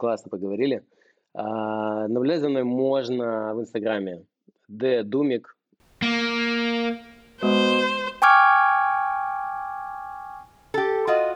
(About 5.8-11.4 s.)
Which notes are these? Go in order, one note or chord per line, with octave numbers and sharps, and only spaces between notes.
A#3
B2 G#3 C5
G5 G#5 C#6 D6 F6 G#6
G4 A4
F4 F#4 D#5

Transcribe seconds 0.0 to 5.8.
классно поговорили. А, наблюдать за мной можно в Инстаграме ddumik,